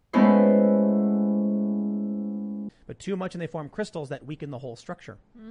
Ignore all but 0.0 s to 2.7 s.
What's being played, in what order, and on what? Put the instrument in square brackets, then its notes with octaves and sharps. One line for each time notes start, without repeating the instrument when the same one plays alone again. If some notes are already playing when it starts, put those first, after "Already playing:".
[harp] G#3 A3 B3 C#4 E4 C5